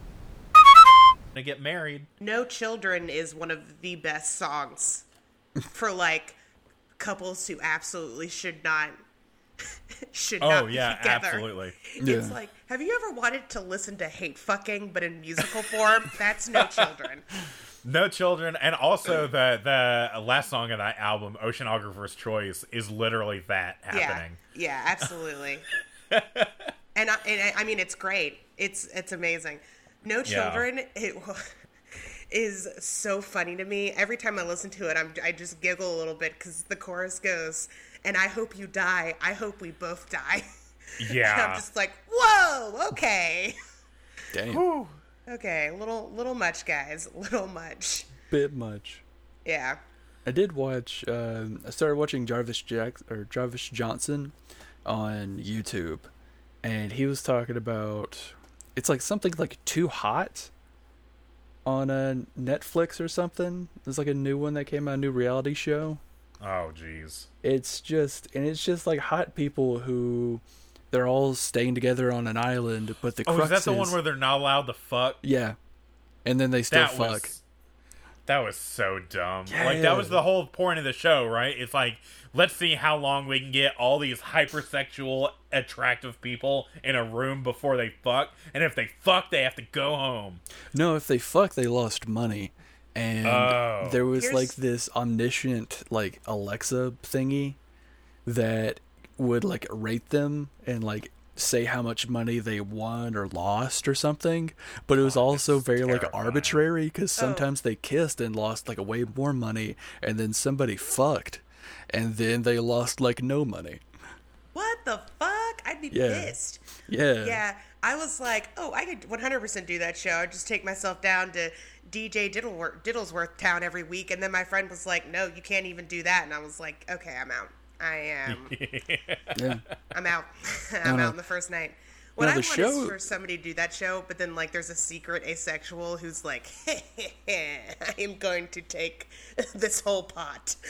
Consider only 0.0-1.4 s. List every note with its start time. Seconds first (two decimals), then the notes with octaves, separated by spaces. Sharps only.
0.55 D#6
0.65 C#6
0.75 E6
0.85 C6